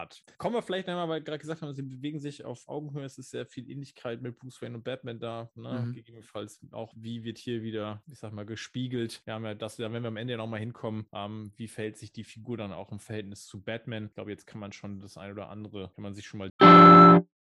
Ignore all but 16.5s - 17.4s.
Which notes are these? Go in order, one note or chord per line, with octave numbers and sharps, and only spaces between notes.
F3 D4 G4 E6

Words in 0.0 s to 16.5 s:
hat. Kommen wir vielleicht einmal, weil gerade gesagt haben, sie bewegen sich auf Augenhöhe, es ist sehr viel Ähnlichkeit mit Bruce Wayne und Batman da, ne? Mhm. Gegebenenfalls auch, wie wird hier wieder, ich sag mal, gespiegelt. Wir haben ja das, da werden wir am Ende ja nochmal hinkommen, Ähm, wie verhält sich die Figur dann auch im Verhältnis zu Batman? Ich glaube, jetzt kann man schon das ein oder andere, kann man sich schon mal